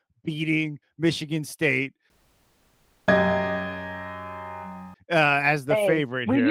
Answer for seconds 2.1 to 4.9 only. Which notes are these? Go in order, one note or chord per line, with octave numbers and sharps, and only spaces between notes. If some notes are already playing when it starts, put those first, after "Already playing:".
F#2 G4 D#5 G#6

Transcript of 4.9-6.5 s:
uh, as the Hey, favorite we here.